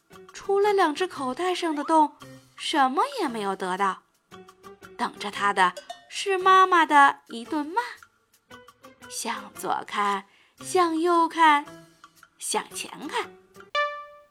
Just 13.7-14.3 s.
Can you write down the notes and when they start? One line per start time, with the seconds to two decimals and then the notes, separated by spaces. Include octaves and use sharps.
13.75 D5